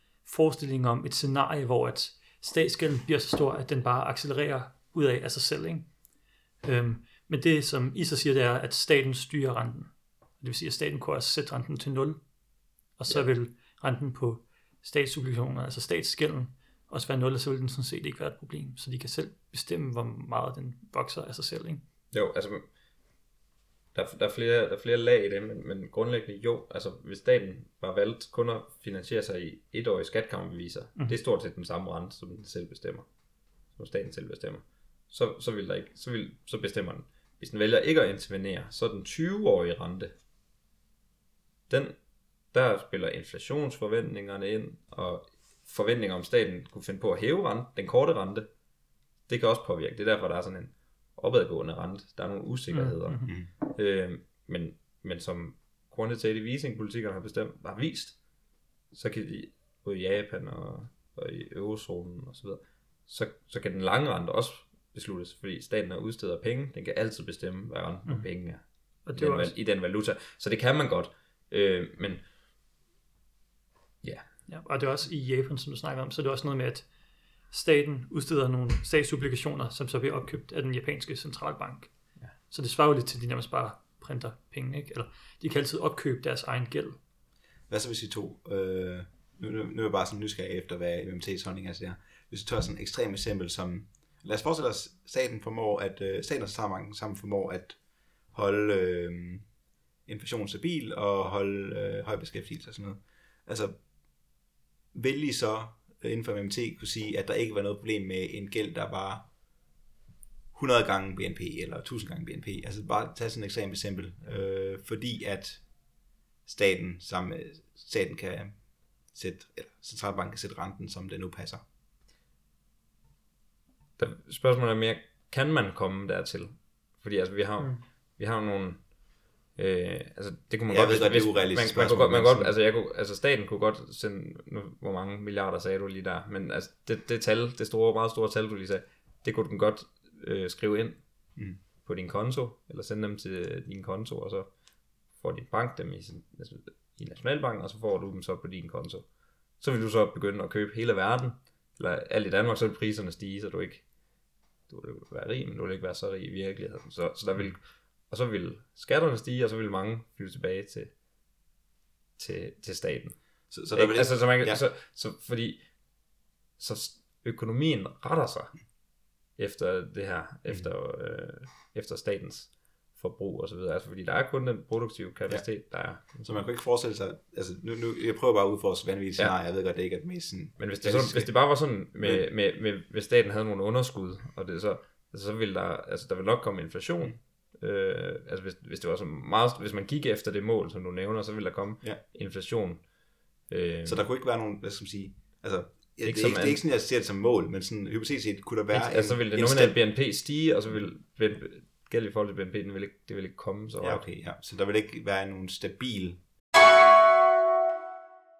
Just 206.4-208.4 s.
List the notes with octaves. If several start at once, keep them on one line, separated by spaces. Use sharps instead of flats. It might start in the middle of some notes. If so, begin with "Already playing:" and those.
E4 F#4 C#6